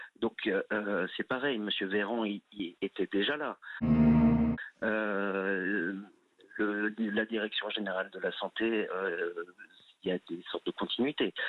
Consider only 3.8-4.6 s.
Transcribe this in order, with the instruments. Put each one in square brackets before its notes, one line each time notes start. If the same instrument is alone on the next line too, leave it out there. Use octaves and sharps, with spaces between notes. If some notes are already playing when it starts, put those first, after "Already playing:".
Already playing: [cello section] D2 C3 D#3 A#3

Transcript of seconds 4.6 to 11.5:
Le, la direction générale de la santé euh, il y a des sortes de continuité.